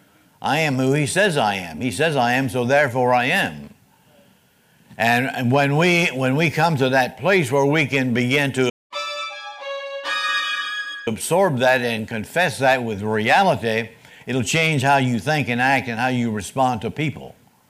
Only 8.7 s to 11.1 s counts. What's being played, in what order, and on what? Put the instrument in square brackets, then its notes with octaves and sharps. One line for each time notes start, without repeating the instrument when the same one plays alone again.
[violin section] D5 D6 E6
G#5
C#5
D6 D#6 F#6 G#6 A#6
G#6